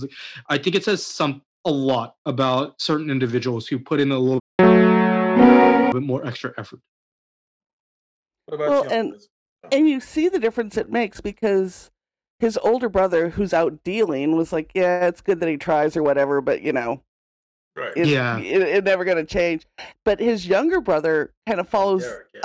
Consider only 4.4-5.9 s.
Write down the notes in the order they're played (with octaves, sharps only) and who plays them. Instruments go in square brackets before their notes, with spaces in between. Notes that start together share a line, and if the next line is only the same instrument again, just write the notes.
[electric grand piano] F#3 A3
[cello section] B3 C#4 A#4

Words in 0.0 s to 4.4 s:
Like, I think it says some a lot about certain individuals who put in a little